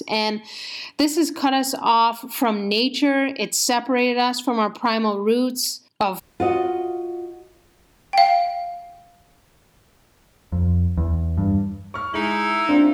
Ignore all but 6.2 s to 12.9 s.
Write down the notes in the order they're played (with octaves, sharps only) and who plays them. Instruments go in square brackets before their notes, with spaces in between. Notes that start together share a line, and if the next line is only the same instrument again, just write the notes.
[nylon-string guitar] F4 F#4 D#5
[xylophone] F5 G5
[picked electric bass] F2
E2
G2
[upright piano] C#6 F6
[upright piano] G#3 F#7 [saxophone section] D#4 E4
[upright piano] A#3 C4 F4 [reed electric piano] D4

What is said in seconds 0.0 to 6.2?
And this has cut us off from nature, it's separated us from our primal roots of